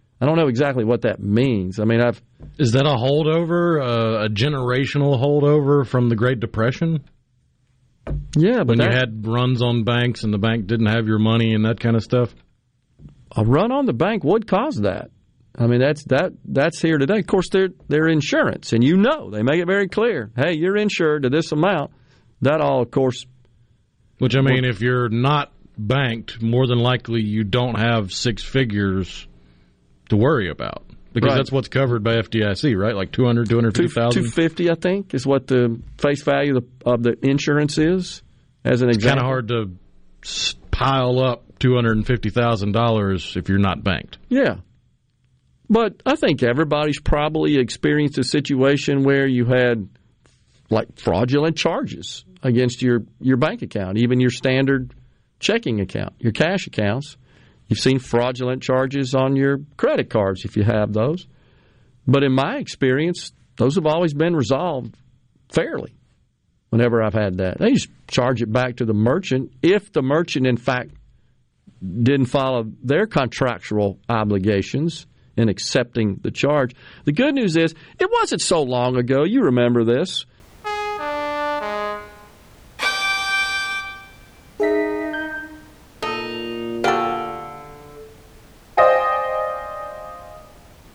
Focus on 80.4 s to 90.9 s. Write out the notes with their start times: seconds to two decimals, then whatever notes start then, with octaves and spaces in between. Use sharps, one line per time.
80.65 G#4
80.99 D4
81.61 G#3
82.79 G5 D6
84.60 D#4 G#4 E5 B6
85.13 G6
86.03 A#2 D#4 A4
86.84 D3 F#4 G4 A4 F5
88.77 C5 D5 D#5 F5 G5 G#5